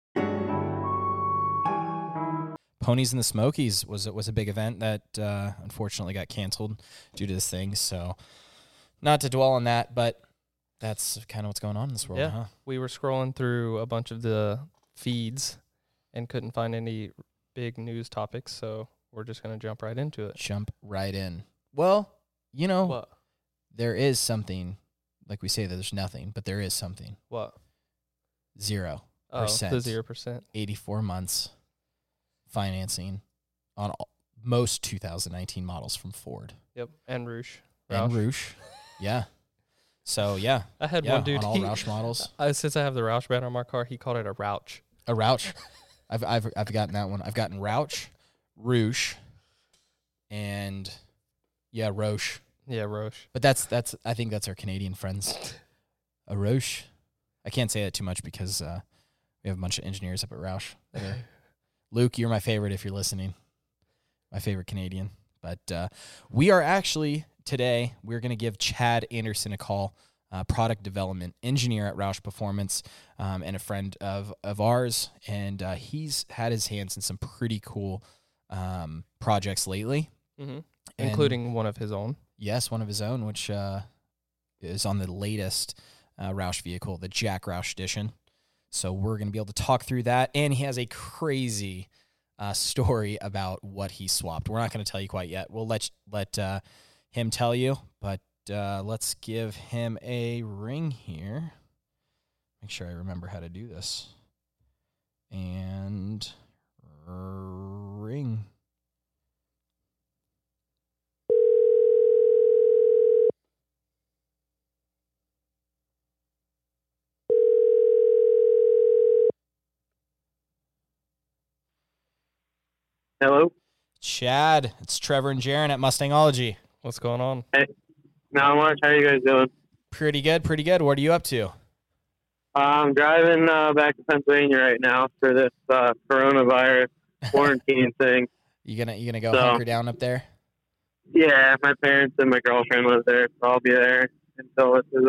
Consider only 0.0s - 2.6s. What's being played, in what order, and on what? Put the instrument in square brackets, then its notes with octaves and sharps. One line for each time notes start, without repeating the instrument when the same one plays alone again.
[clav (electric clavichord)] G2 G#3 C#5 [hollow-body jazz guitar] F#3 D4 F#4
[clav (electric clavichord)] G1 G5 A5 [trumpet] E4
[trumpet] C#6
[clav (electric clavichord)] E3 G3 [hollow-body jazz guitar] G#5
[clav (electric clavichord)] D#3 [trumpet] E4